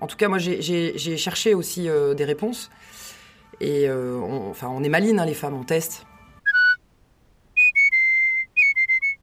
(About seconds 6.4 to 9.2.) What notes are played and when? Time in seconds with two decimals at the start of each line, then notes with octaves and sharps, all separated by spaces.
6.46 G#6
6.53 F#6
7.57 D#7
7.76 C#7
7.92 C7
8.57 D#7
8.62 C#7
8.76 C7
8.88 C7
9.02 C#7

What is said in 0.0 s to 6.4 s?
En tout cas, moi, j'ai cherché aussi des réponses. Et on, enfin, on est malines, hein, les femmes, on teste